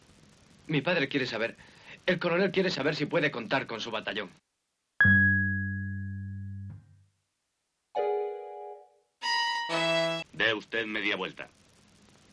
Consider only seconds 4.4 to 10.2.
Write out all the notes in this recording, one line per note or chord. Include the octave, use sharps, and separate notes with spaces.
G2 G#6
G#4 A#4 B4 D5 F#5 G#5
A#5 B5
E3 E5